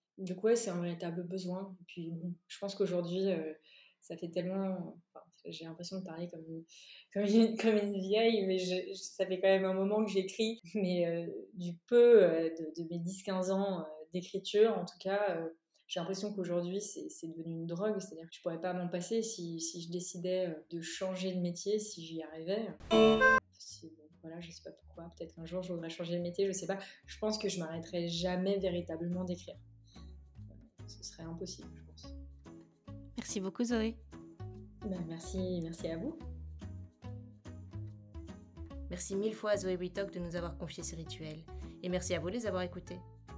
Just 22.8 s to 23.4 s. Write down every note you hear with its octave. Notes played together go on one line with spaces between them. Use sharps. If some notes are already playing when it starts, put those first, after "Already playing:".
D3 A3 E4
C5